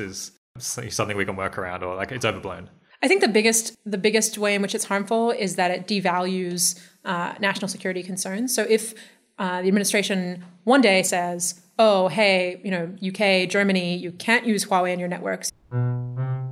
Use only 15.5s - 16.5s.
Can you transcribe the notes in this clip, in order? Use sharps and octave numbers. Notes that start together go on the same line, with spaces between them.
B2
C3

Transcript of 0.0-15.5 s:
is something we can work around, or like it's overblown? I think the biggest the biggest way in which it's harmful is that it devalues uh, national security concerns. So if the administration one day says oh, hey, you know, UK, Germany, you can't use Huawei in your networks.